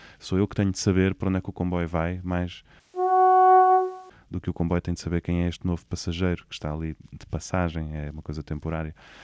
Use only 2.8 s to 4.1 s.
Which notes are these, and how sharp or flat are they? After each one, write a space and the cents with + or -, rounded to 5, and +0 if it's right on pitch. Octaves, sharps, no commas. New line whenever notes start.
F#4 +5